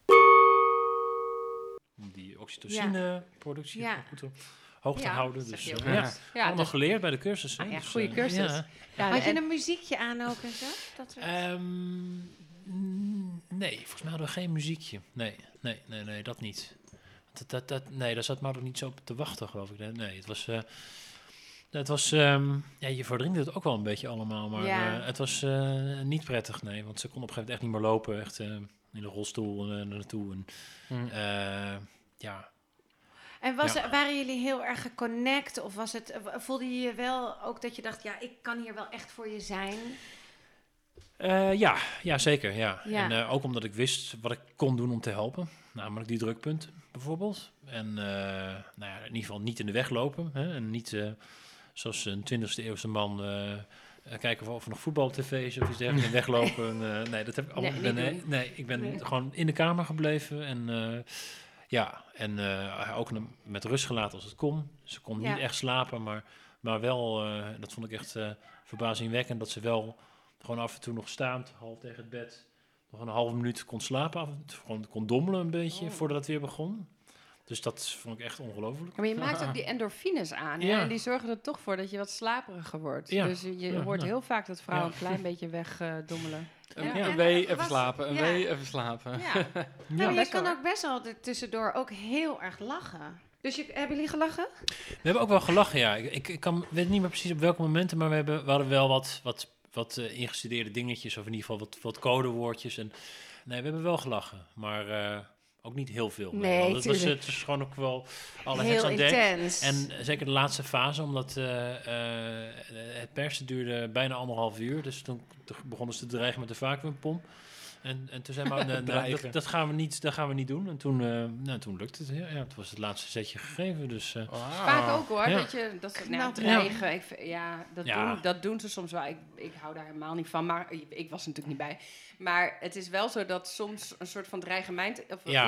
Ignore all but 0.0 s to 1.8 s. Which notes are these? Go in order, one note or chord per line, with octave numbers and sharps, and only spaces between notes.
G4 A#4 C#6 D#6 C#7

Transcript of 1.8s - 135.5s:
om die oxytocine-productie Ja. goed op hoog te Ja, houden. Dus, eh, ja, allemaal dus- geleerd bij de cursus. Hè? Ah ja, Dus, goede eh, cursus. ja. ja, Had je en- een muziekje aan ook en zo? Dat Ehm, nee, volgens mij hadden we geen muziekje. Nee, nee, nee, nee dat niet. Dat, dat, dat, nee, daar zat Mauro niet zo op te wachten, geloof ik. Nee, het was... eh, het was, ehm, ja, je verdrinkt het ook wel een beetje allemaal, maar Ja. eh, het was eh, niet prettig, nee. Want ze kon op een gegeven moment echt niet meer lopen, echt eh, in de rolstoel eh, naartoe. En, Hm. eh, ja, En was, Ja. waren jullie heel erg geconnect? Of was het, voelde je je wel ook dat je dacht, ja, ik kan hier wel echt voor je zijn? Eh, ja, ja, zeker. Ja. Ja. En eh, ook omdat ik wist wat ik kon doen om te helpen. Namelijk die drukpunten bijvoorbeeld. En eh, nou ja, in ieder geval niet in de weg lopen. Hè? En niet zoals een 20e eeuwse man kijken of, er nog voetbal op tv is of iets dergelijks en weglopen. En, nee, dat heb ik allemaal. Nee, Nee, ik ben Nee. gewoon in de kamer gebleven. En ja, en eh, ook met rust gelaten als het kon. Ze kon Ja. niet echt slapen, maar, maar wel, eh, dat vond ik echt eh, verbazingwekkend, dat ze wel gewoon af en toe nog staand, half tegen het bed, nog een halve minuut kon slapen. Af en toe gewoon kon dommelen een beetje Oh. voordat het weer begon. Dus dat vond ik echt ongelooflijk. Maar je maakt ook die endorfines aan. hè? Ja. En die zorgen er toch voor dat je wat slaperiger wordt. Ja. Dus je Ja, hoort heel vaak dat vrouwen Ja. een klein beetje wegdommelen. Een, Ja. een En, wee, even slapen. Een ja. wee, even slapen. ja. Nou, maar je kan ook best wel tussendoor ook heel erg lachen. Dus je, hebben jullie gelachen? We hebben ook wel gelachen, ja. Ik, ik, ik kan, weet niet meer precies op welke momenten, maar we, hebben, we hadden wel wat, wat, wat eh, ingestudeerde dingetjes, of in ieder geval wat, wat codewoordjes. En, nee, we hebben wel gelachen, maar eh, ook niet heel veel. Nee, was, het is gewoon ook wel alle heel aan dek. intens. En zeker de laatste fase, omdat eh, eh, het persen duurde bijna anderhalf uur. Dus toen, toen begonnen ze te dreigen met de vacuümpomp. En, en toen zei maar, nou, dat, dat, gaan we niet, dat gaan we niet doen. En toen, eh, nou, toen lukte het. Ja, het was het laatste setje gegeven. Dus eh, Vaak ook hoor, Ja. dat je dat ze nou, dreigen. Ik, ja, dat, Ja. Doen, dat doen ze soms wel. Ik, ik hou daar helemaal niet van, maar ik, was er natuurlijk niet bij. Maar het is wel zo dat soms een soort van dreigement of Ja.